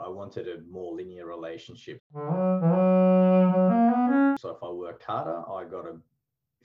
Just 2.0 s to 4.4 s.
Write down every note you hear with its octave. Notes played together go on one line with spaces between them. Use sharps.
D3
F#3
E3
F#3
F#3
A#3
B3
C#4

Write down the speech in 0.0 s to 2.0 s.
I wanted a more linear relationship.